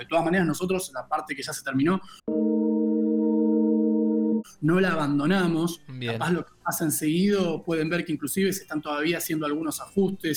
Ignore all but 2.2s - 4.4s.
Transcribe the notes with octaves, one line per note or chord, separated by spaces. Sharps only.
A3 D#4 A#4